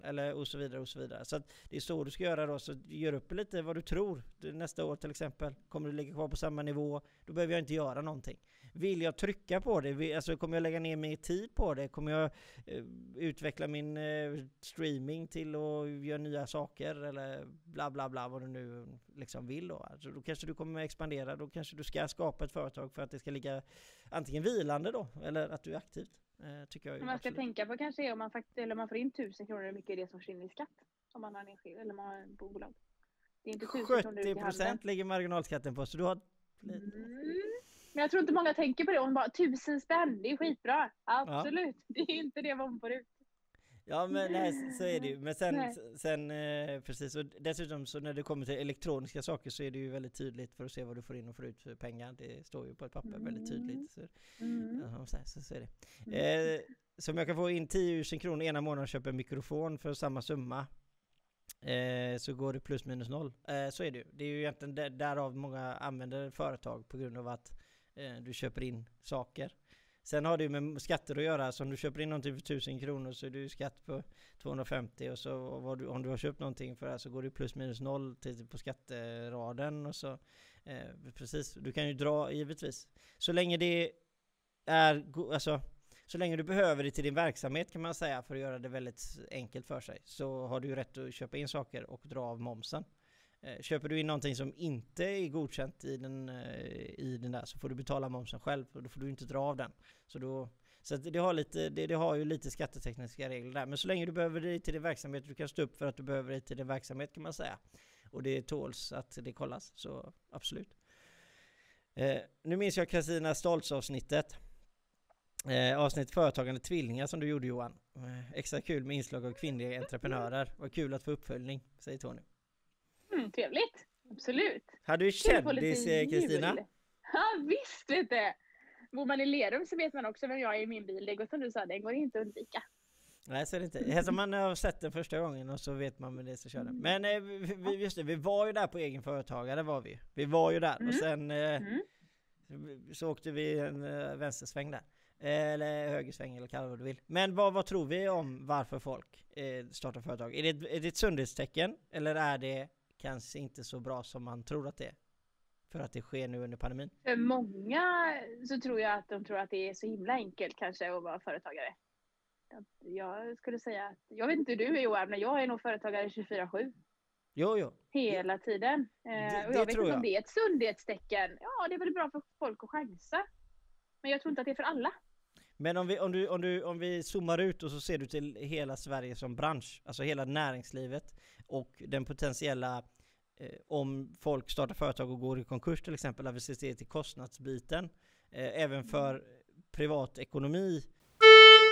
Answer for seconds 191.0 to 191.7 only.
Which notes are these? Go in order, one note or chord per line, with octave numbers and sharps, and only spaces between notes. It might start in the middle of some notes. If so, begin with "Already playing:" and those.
A4